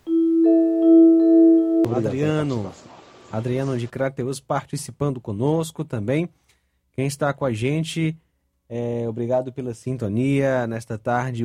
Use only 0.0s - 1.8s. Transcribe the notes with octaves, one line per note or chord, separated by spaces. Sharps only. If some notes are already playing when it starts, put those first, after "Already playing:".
E4
A4 E5
E4
A4 E5
E4